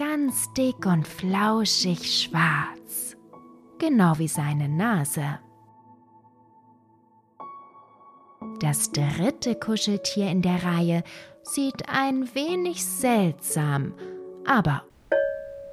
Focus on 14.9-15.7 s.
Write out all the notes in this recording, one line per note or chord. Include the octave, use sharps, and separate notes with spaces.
C#5 D#5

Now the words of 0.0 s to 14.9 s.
ganz dick und flauschig schwarz, genau wie seine Nase. Das dritte Kuscheltier in der Reihe sieht ein wenig seltsam, aber